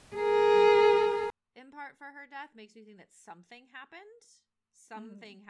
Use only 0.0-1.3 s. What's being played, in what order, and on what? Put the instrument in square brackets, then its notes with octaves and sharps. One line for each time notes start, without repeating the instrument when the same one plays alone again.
[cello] G#4 A#4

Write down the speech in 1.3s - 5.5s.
in part for her death makes me think that something happened. Something mm-hmm.